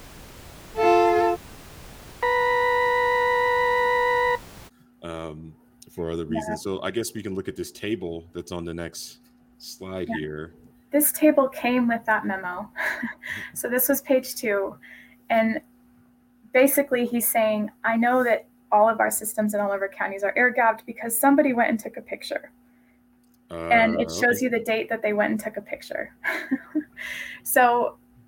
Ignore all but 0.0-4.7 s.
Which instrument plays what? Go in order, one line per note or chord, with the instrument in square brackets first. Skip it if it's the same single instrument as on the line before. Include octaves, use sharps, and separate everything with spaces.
[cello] F4 A4
[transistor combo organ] B4 A#5 B5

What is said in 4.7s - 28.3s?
Um, for other reasons. Yeah. So I guess we can look at this table that's on the next slide yeah. here. This table came with that memo. so this was page two. And basically, he's saying, I know that all of our systems in all of our counties are air gapped because somebody went and took a picture. Uh, and it shows okay. you the date that they went and took a picture. so,